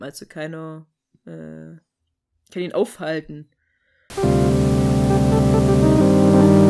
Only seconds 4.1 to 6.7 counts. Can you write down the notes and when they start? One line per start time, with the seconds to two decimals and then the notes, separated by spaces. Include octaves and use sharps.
4.17 G4
4.23 D2 C3 G3 F4
5.10 G4
5.32 A4
5.54 A4
5.69 G4
5.83 D#4
5.97 G2 D#3 G3 C4
6.33 C4
6.41 D4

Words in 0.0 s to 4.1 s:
Also keiner äh, kann ihn aufhalten.